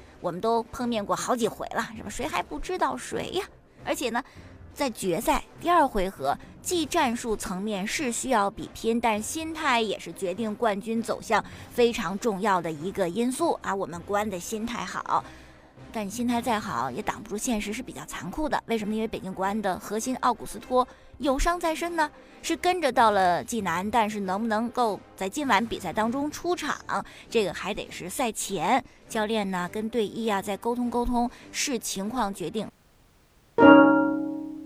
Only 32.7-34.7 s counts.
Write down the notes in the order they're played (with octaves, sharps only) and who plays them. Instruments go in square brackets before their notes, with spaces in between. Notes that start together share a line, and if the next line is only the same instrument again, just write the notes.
[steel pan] C#4 D#4 A#4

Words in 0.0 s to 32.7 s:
我们都碰面过好几回了，是吧？谁还不知道谁呀？而且呢，在决赛第二回合，技战术层面是需要比拼，但心态也是决定冠军走向非常重要的一个因素啊。我们国安的心态好。但你心态再好，也挡不住现实是比较残酷的。为什么？因为北京国安的核心奥古斯托有伤在身呢，是跟着到了济南，但是能不能够在今晚比赛当中出场，这个还得是赛前教练呢跟队医啊再沟通沟通，视情况决定。